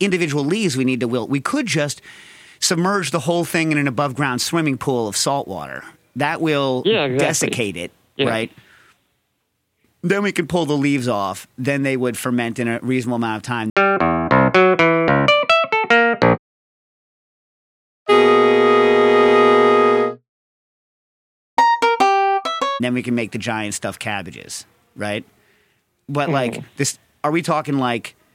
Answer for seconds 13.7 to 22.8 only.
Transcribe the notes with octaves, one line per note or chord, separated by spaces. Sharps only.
G3
E2
C2
F#3
E3
C#2
D5
E5
A4
A#3
A#1
B2 A#3 G#4 D#5
A#5
A#4
G4
E5
C#5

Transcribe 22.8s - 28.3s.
Then we can make the giant stuffed cabbages, right? But like this, are we talking like?